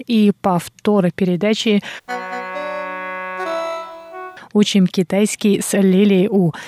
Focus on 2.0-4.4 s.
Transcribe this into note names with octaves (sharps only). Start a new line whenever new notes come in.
F#3 B3
B3
D4
F#4
E4
F#4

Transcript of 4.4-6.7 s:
«Учим китайский» с Лилией У.